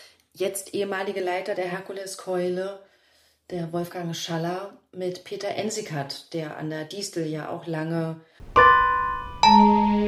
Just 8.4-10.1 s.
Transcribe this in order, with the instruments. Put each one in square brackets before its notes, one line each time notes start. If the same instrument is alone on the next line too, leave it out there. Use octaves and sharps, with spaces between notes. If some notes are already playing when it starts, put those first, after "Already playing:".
[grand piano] B4 D6 [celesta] C6 A6
[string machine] G#3 [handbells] A5 [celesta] A#5